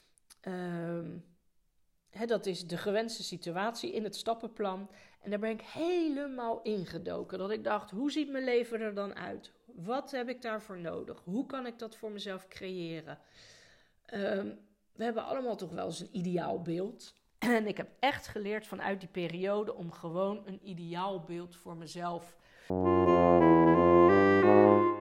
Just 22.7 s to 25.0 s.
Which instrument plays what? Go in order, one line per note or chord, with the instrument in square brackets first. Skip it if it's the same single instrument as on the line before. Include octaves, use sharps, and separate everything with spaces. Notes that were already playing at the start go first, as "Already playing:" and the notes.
Already playing: [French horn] F#2
[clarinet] F4
[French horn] F2 [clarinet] F4
[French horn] E2 [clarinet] E4
[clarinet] E4
[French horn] F2 [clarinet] F4
[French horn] G2 [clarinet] G4
[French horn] G#2 [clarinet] F#4
[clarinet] F4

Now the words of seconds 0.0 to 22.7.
Uh, dat is de gewenste situatie in het stappenplan. En daar ben ik helemaal ingedoken. Dat ik dacht, hoe ziet mijn leven er dan uit? Wat heb ik daarvoor nodig? Hoe kan ik dat voor mezelf creëren? Um, we hebben allemaal toch wel eens een ideaal beeld. En ik heb echt geleerd vanuit die periode om gewoon een ideaalbeeld voor mezelf